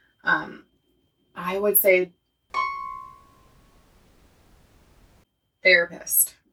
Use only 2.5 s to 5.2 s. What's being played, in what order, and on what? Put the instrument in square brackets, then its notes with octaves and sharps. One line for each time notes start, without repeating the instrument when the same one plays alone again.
[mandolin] C6 C#6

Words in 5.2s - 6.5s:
therapist.